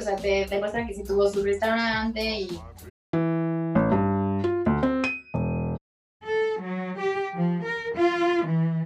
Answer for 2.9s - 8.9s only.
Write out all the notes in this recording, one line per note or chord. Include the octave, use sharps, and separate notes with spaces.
E3
A1
G2
F4
D2
C4
D#7
E1
A4
F#3
G4
F3
A#4
F4
E3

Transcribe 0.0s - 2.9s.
o sea, te demuestran que sí tuvo su restaurante y